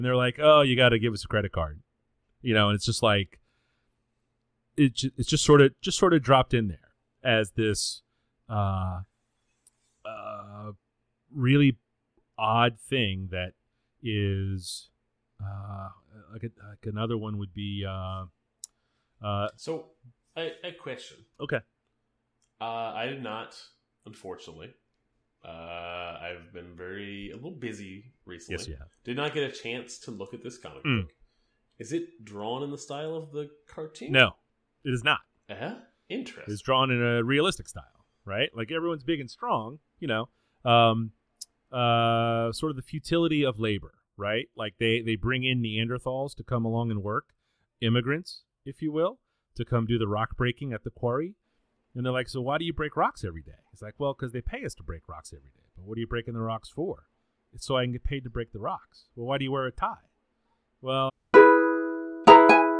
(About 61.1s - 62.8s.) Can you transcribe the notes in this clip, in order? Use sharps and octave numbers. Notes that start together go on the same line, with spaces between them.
E4 G#4 B4
E4 G#4 B4 A#5
G#5